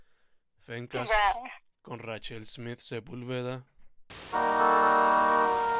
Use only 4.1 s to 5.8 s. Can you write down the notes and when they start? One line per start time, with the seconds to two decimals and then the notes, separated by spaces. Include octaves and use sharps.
4.32 G3 A#3 D#4 F#4 A#4
4.59 A4
4.82 A4
4.85 A#4